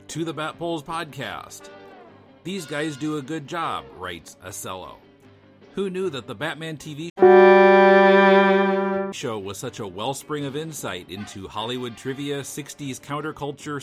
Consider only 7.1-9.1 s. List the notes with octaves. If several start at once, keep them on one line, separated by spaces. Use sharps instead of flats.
G3 F#4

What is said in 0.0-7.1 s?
To the Bat Poles podcast. These guys do a good job, writes Acello. Who knew that the Batman TV